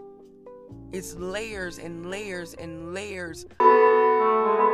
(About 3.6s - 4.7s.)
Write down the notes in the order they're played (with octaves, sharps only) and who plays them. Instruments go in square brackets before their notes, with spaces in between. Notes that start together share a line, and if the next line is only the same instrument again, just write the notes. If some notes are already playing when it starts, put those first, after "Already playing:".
Already playing: [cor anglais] B3 [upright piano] F#4 A4
[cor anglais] A3
G#3
B3